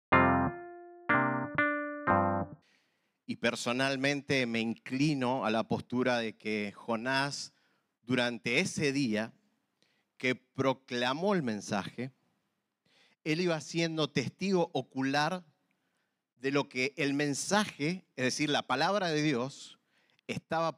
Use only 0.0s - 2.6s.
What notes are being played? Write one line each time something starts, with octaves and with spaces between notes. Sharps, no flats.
F2 C3 G3 C4 F4
C3 A#3 D4
D4
G2 F3 C4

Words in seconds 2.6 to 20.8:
y personalmente me inclino a la postura de que Jonás durante ese día que proclamó el mensaje, él iba siendo testigo ocular de lo que el mensaje, es decir, la palabra de Dios, estaba